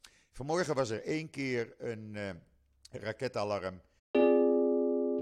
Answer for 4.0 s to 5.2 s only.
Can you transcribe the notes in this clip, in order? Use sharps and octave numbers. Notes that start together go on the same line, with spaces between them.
C4 F4 G#4 D5